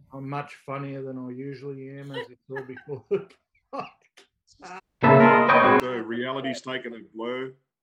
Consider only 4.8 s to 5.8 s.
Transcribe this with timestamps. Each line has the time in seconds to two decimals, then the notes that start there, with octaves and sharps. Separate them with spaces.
5.03 C#3 A#3 B4 E5 A5
5.20 G#3 F4 A#4
5.33 D#5
5.48 B4 C#5 D#5 G5
5.62 G3 G#3 C4 F#4 B4 C#5